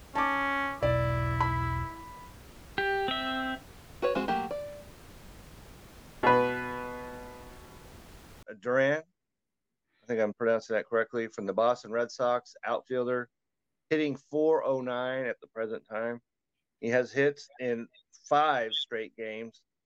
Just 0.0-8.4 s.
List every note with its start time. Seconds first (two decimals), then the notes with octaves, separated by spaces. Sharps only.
0.15 C#4 A5 D6
0.83 E1 B1 E4 D5
1.40 B5
2.78 G4
3.08 C4 E5
4.02 F#4 B4 C#5
4.15 G#3 C4 F#4
4.28 F#3 A3 A#3 G4
4.51 D5
6.23 B2 B4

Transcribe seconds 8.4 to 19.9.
Duran. I think I'm pronouncing that correctly. From the Boston Red Sox, outfielder, hitting 409 at the present time. He has hits in five straight games,